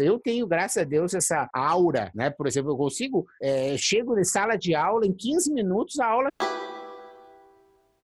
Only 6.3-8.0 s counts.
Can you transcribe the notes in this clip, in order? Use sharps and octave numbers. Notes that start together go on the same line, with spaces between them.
E4 G4 B4